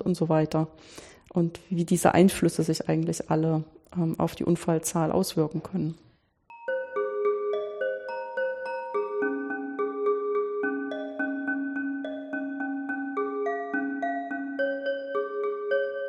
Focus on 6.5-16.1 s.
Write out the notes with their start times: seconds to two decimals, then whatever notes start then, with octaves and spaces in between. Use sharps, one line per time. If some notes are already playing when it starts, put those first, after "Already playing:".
Already playing: A#5
6.68 C5
6.96 G#4
7.25 G#4
7.53 D#5
7.81 C5
8.09 A#5
8.37 C5
8.66 A#5
8.94 G#4
9.22 C#4
9.50 C#4
9.79 G#4
10.06 G#4
10.35 G#4
10.63 C#4
10.91 D#5
11.19 C#4
11.47 C#4
11.76 C#4
12.05 D#5
12.33 C#4
12.60 C#4
12.89 C#4
13.17 G#4
13.46 F5
13.73 C#4
14.02 F5
14.31 C#4
14.59 C#5
14.86 C#5
15.15 G#4
15.43 G#4
15.71 C#5